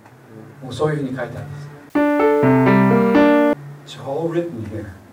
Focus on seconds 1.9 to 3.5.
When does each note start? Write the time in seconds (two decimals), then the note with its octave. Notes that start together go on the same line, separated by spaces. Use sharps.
1.95 D4
2.19 A4
2.43 C3
2.66 G3
2.91 A#3
3.15 D4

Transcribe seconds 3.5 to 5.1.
す It's all written here